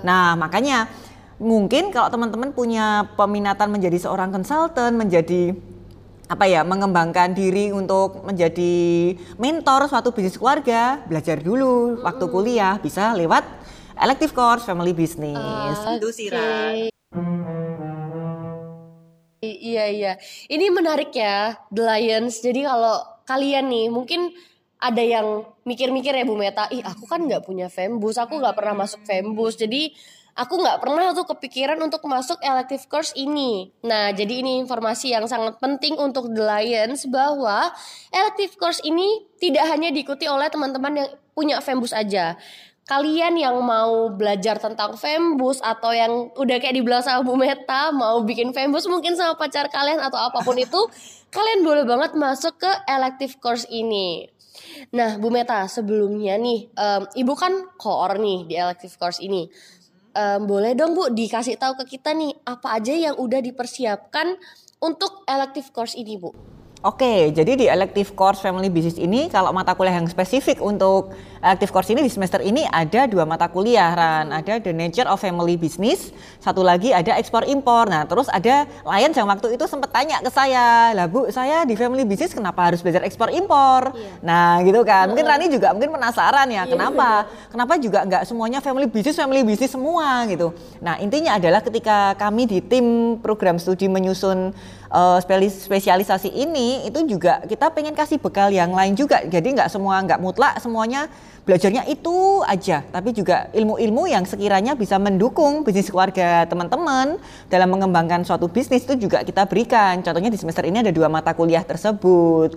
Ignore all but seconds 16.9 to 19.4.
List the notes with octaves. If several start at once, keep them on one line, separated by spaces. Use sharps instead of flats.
F3
E3
D#3
E3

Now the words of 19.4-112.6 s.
Iya iya. Ini menarik ya, The Lions. Jadi kalau kalian nih mungkin ada yang mikir-mikir ya Bu Meta, ih aku kan nggak punya Fembus, aku nggak pernah masuk Fembus, jadi aku nggak pernah tuh kepikiran untuk masuk elective course ini. Nah, jadi ini informasi yang sangat penting untuk The Lions bahwa elective course ini tidak hanya diikuti oleh teman-teman yang punya Fembus aja kalian yang mau belajar tentang Fembus atau yang udah kayak dibilang sama Bu Meta mau bikin Fembus mungkin sama pacar kalian atau apa pun itu kalian boleh banget masuk ke elective course ini. Nah Bu Meta sebelumnya nih em, ibu kan koor nih di elective course ini. Em, boleh dong Bu dikasih tahu ke kita nih apa aja yang udah dipersiapkan untuk elective course ini Bu. Oke, jadi di elective course family business ini kalau mata kuliah yang spesifik untuk elective course ini di semester ini ada dua mata kuliah Ran, ada the nature of family business, satu lagi ada ekspor impor. Nah, terus ada Lion yang waktu itu sempat tanya ke saya, "Lah Bu, saya di family business kenapa harus belajar ekspor impor?" Iya. Nah, gitu kan. Mungkin Rani juga mungkin penasaran ya, kenapa? Kenapa juga nggak semuanya family business family business semua gitu. Nah, intinya adalah ketika kami di tim program studi menyusun speli- spesialisasi ini itu juga kita pengen kasih bekal yang lain juga. Jadi nggak semua nggak mutlak semuanya belajarnya itu aja. Tapi juga ilmu-ilmu yang sekiranya bisa mendukung bisnis keluarga teman-teman dalam mengembangkan suatu bisnis itu juga kita berikan. Contohnya di semester ini ada dua mata kuliah tersebut.